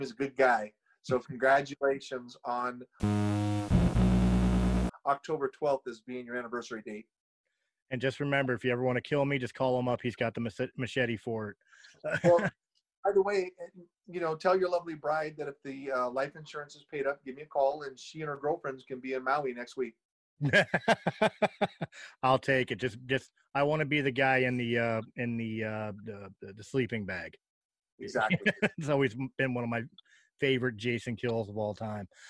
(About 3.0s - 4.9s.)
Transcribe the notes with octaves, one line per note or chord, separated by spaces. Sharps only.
G#2
F1 B1 G#2 F3
A#1 F#3